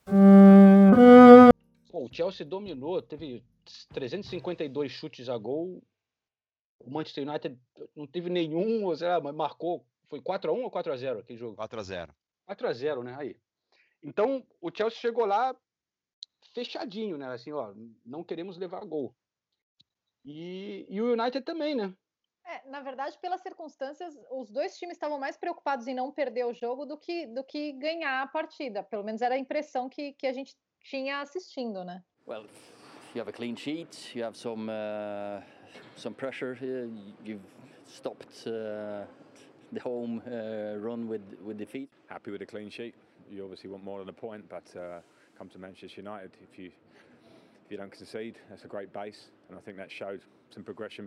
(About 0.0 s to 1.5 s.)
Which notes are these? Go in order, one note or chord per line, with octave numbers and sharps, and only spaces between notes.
G3
B3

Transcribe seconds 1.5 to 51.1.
pô, o Chelsea dominou, teve 352 chutes a gol. O Manchester United não teve nenhum, ou seja, marcou, foi 4x1 ou 4x0 aquele jogo? 4x0. 4x0, né? Aí. Então, o Chelsea chegou lá, fechadinho, né? Assim, ó, não queremos levar gol. E, e o United também, né? É, na verdade, pelas circunstâncias, os dois times estavam mais preocupados em não perder o jogo do que, do que ganhar a partida. Pelo menos era a impressão que, que a gente tinha assistindo, né? Well, you have a clean sheet, you have some uh, some pressure. You've stopped uh, the home uh, run with with defeat. Happy with a clean sheet. You obviously want more than a point, but. Uh, come to Manchester United. If you if you don't concede, that's a great base, and I think that showed some progression